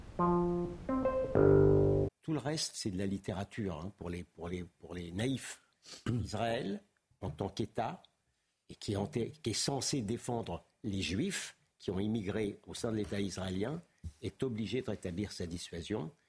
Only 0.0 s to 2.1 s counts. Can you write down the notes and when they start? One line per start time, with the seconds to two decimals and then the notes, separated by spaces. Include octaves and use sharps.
0.19 F3
0.89 C4
1.05 C5
1.35 G1